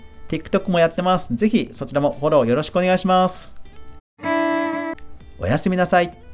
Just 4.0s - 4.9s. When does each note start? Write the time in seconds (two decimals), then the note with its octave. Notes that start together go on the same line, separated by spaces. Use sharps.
4.21 D4 E4